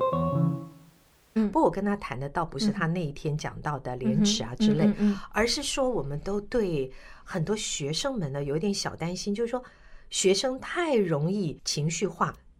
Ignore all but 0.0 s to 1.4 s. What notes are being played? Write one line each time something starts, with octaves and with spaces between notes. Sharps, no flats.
C5
E2 C#5
C#3 E3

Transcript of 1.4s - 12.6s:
不过我跟他谈的倒不是他那一天讲到的廉耻啊之类，而是说我们都对很多学生们呢有一点小担心，就是说学生太容易情绪化。